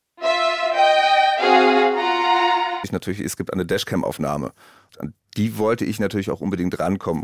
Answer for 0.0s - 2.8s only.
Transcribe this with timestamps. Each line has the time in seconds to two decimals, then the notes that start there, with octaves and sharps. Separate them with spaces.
0.20 F4 E5
0.75 D#5 G5
1.40 C4 F#4 G#4 F5
1.95 F4 F#5 A#5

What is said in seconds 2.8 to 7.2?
ich natürlich, es gibt eine Dashcam-Aufnahme. An die wollte ich natürlich auch unbedingt rankommen